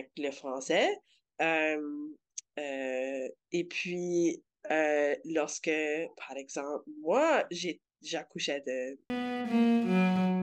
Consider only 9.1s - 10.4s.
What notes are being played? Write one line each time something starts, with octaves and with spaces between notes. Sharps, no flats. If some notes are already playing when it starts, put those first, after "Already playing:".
Already playing: B3
A#3
F#3